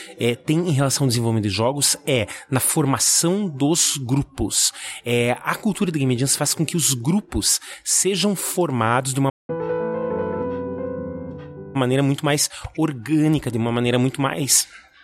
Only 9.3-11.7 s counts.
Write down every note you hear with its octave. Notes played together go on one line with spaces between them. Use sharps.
E3 B4
A4
B4
A3
C5
B4
F#2 A4
B4
A4
C3 B4
G3
C5
B4
E2
D3
G3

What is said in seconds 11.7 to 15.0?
maneira muito mais orgânica, de uma maneira muito mais